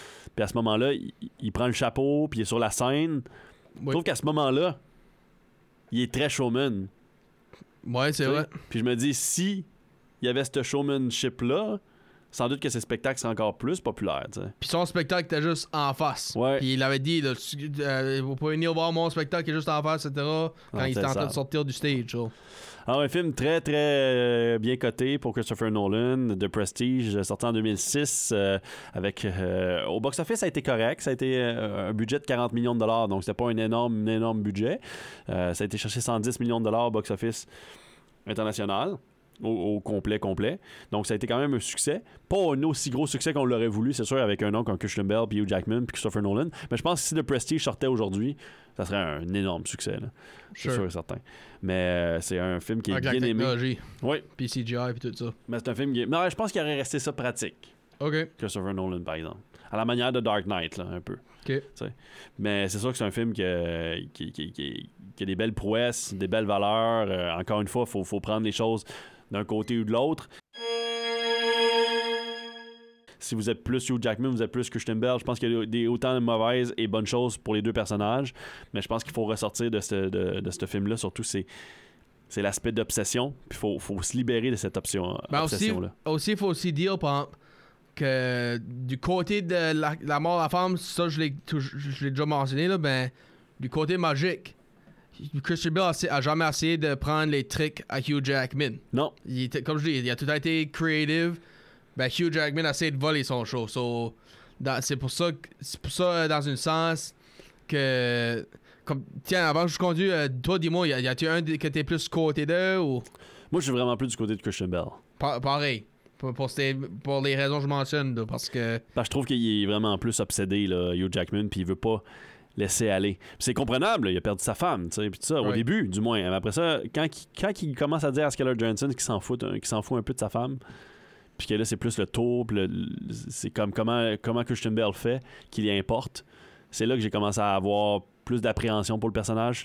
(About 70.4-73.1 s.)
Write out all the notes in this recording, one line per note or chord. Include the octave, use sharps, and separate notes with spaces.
A#3 G#6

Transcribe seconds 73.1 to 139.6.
Si vous êtes plus Hugh Jackman, vous êtes plus Christian Bell, je pense qu'il y a des, autant de mauvaises et bonnes choses pour les deux personnages. Mais je pense qu'il faut ressortir de ce, de, de ce film-là. Surtout, c'est, c'est l'aspect d'obsession. Puis il faut, faut se libérer de cette option, Ben aussi, obsession-là. aussi, il faut aussi dire, par exemple, que du côté de la, la mort de la femme, ça, je l'ai je l'ai déjà mentionné, là, ben, du côté magique, Christian Bale a, a jamais essayé de prendre les tricks à Hugh Jackman. Non, Il était, comme je dis, il a tout été creative. Ben, Hugh Jackman a essayé de voler son show. So, c'est pour ça, que- c'est pour ça, euh, dans un sens, que. Comme, tiens, avant que je conduis, euh, toi, dis-moi, y a-tu un que t'es plus côté d'eux ou? moi, je suis vraiment plus du côté de Christian Bell. Pa- pareil. Pour, pour, ces- pour les raisons que je mentionne, là, parce que. Parce que je trouve qu'il est vraiment plus obsédé, là, Hugh Jackman, puis il veut pas laisser aller. C'est comprenable, là, il a perdu sa femme, tu sais, puis ça, au début, du moins. Mais après ça, quand, il- quand il commence à dire à Scarlett Johansson qu'il s'en fout, qu'il s'en fout un peu de sa femme, puis que là, c'est plus le tour, c'est comme comment, comment Christian Bell fait, qu'il y importe. C'est là que j'ai commencé à avoir plus d'appréhension pour le personnage.